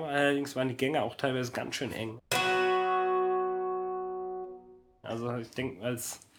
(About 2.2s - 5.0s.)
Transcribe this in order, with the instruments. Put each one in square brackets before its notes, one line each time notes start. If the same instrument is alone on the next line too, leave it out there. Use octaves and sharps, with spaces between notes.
[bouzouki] F#3 B3 F#4